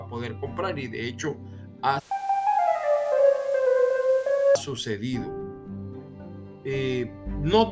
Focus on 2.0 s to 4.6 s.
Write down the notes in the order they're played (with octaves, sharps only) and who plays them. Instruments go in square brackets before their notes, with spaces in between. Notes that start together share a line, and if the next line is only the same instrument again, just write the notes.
[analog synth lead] G5
G5
G#5
F5
E5
D#5
D5
C5
C#5
C5
B4
C5
C5
C#5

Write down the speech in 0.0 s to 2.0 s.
a poder comprar y de hecho ha